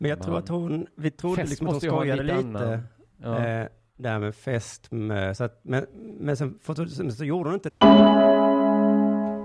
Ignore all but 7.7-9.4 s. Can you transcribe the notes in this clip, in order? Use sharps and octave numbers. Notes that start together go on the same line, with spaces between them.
G#3 C#4 E5 B5 F#7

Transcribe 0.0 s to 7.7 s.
Men jag tror att hon, vi trodde Fest liksom att hon skojade lite. Ja. Eh, där med fest med, så att, men, men sen för, så, gjorde hon inte